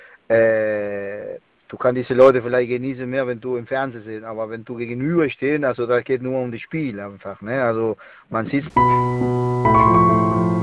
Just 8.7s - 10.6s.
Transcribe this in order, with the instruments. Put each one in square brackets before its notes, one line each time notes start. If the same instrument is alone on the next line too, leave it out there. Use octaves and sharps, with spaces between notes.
[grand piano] B2 B5
B2
A2 B5
C#6
C6
F3
C#6
A2
F3